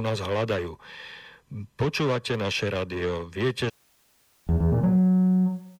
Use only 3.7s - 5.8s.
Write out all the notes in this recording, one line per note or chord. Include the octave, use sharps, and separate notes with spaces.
E2
E2
A#2
F#3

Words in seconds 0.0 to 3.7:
nás hľadajú. Počúvate naše rádio, viete,